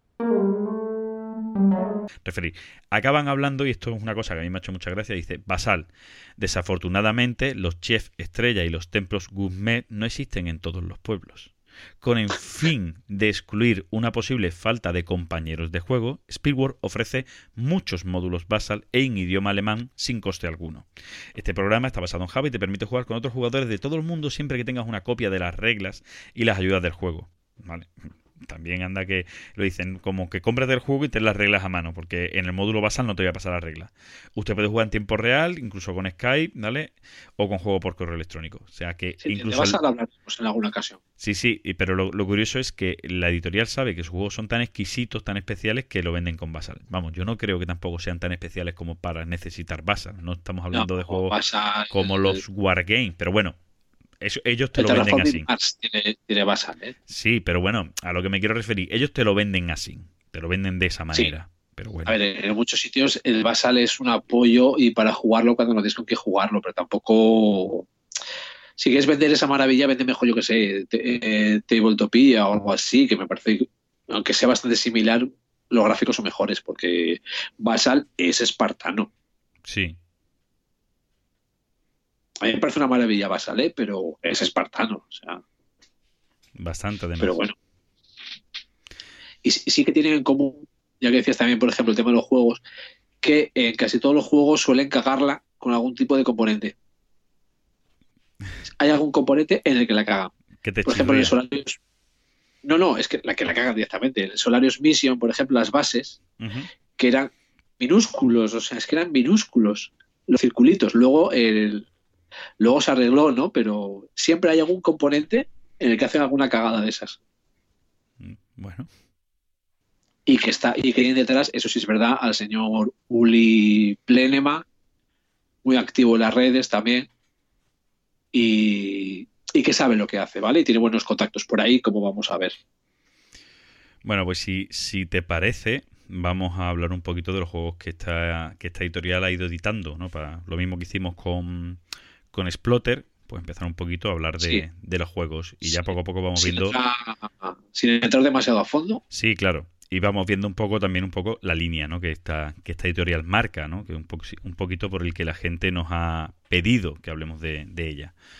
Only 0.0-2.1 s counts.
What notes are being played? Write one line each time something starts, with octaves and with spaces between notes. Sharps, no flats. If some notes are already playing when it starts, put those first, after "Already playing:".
A#3
G#3
G3
G#3
A3
G3
F#3
A3
G#3